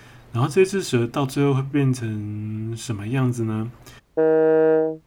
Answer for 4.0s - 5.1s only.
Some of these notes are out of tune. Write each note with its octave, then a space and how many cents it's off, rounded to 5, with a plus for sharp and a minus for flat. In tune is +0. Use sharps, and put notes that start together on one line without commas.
D#3 +30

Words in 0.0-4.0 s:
然后这只蛇到最后会变成什么样子呢？